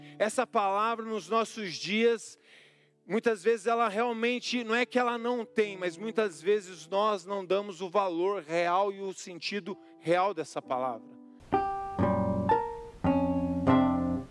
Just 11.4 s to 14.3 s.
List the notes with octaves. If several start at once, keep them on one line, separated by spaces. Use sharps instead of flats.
G4
F#2 A#2 G3
A#4 A5
F2 C#4
F2 C3 C4 D4 E5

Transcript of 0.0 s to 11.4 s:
essa palavra nos nossos dias, muitas vezes ela realmente, não é que ela não tem, mas muitas vezes nós não damos o valor real e o sentido real dessa palavra.